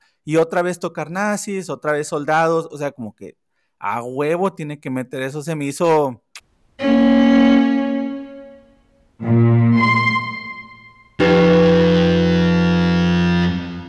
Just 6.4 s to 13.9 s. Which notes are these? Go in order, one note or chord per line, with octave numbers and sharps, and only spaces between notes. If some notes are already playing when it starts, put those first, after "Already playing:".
A#3 C#4
A#2
C6
F2 F3 D#4 G4 B4